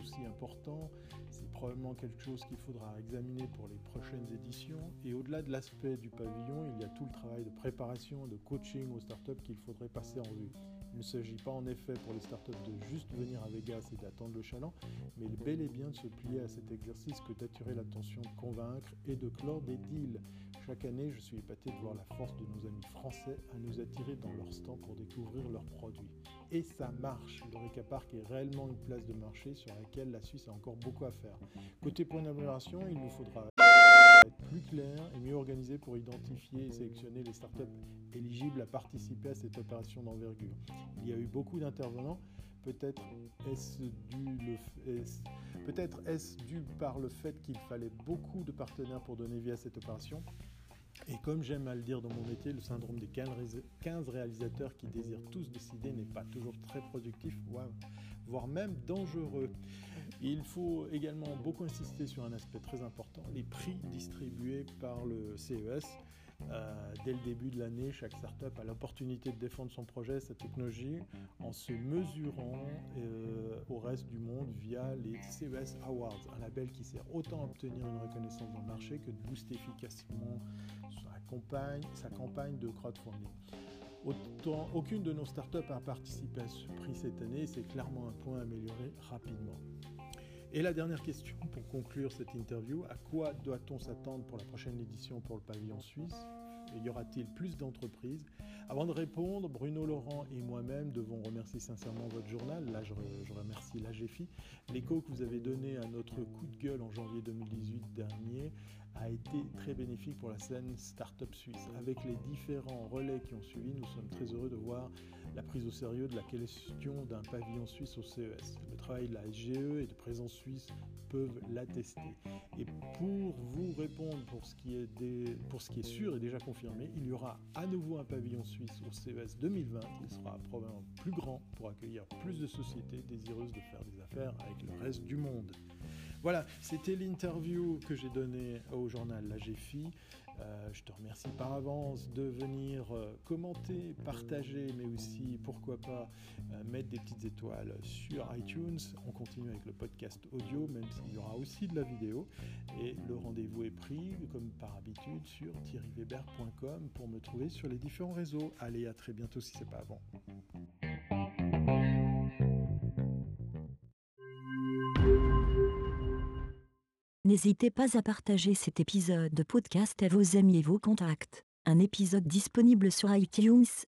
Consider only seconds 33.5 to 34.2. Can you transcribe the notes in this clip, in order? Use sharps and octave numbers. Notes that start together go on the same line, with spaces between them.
F5